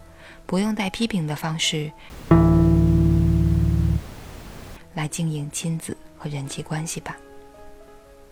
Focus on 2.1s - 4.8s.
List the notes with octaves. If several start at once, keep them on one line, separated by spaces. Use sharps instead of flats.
D1 E3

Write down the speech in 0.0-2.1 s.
不用带批评的方式